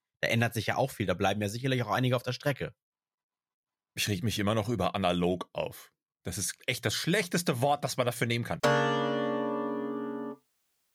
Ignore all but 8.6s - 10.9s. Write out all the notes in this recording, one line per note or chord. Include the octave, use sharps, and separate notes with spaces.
C#3 A#3 D4